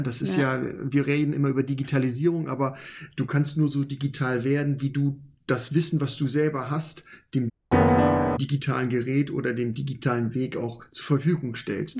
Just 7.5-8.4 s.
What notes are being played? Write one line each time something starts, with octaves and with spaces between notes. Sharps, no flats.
F#1 F#2 D#3 B3
A#3
B3
D4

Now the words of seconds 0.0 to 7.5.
Das ist ja. ja, wir reden immer über Digitalisierung, aber du kannst nur so digital werden, wie du das Wissen, was du selber hast, dem